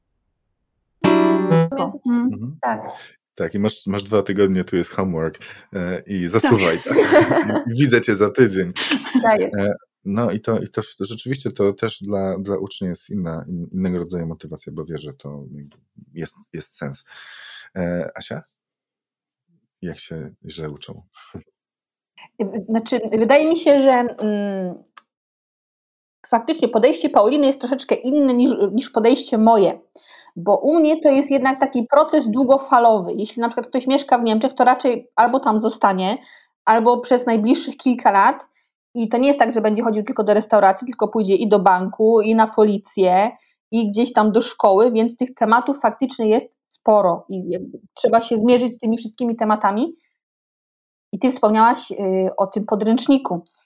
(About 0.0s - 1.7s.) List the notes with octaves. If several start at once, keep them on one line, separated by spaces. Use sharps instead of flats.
F#3 G3 D4 E4
E3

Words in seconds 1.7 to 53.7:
Natomiast, mhm. Tak. Tak, i masz, masz dwa tygodnie, tu jest homework e, i zasuwaj. Tak. Tak. Widzę cię za tydzień. Tak. No i to, i to, to rzeczywiście to też dla, dla ucznia jest inna, in, innego rodzaju motywacja, bo wie, że to jest, jest sens. E, Asia? Jak się źle uczą? Znaczy, wydaje mi się, że mm, faktycznie podejście Pauliny jest troszeczkę inne niż, niż podejście moje. Bo u mnie to jest jednak taki proces długofalowy. Jeśli na przykład ktoś mieszka w Niemczech, to raczej albo tam zostanie, albo przez najbliższych kilka lat, i to nie jest tak, że będzie chodził tylko do restauracji, tylko pójdzie i do banku, i na policję, i gdzieś tam do szkoły, więc tych tematów faktycznie jest sporo i trzeba się zmierzyć z tymi wszystkimi tematami. I ty wspomniałaś y, o tym podręczniku.